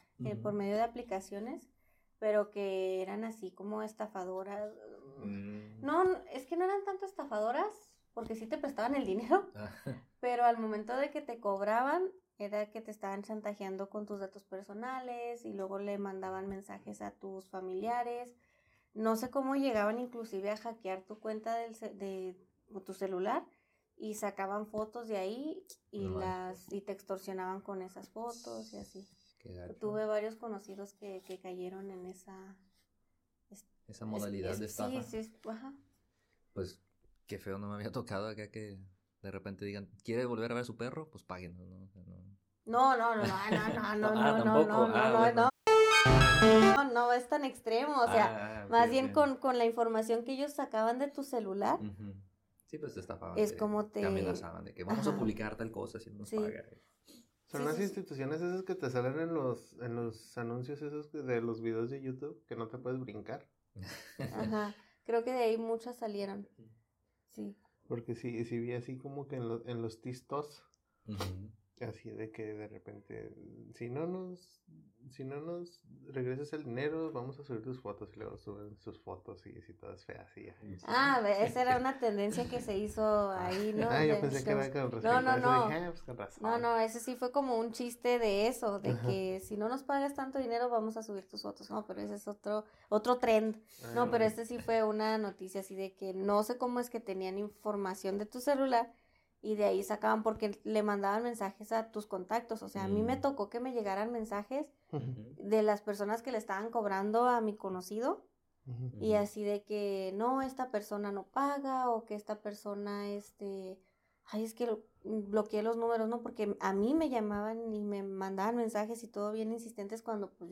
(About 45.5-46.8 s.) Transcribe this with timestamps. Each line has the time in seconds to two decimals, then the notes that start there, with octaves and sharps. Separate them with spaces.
45.67 A4
45.91 D#6 G6 C#7
46.06 G#1 C3
46.21 E6 G#6
46.42 A3
46.62 G4